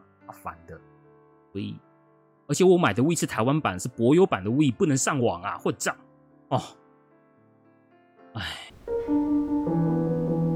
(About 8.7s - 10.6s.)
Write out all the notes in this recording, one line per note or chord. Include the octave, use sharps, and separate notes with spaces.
A#4
D4
D4
D4
E3
B3
E3
E3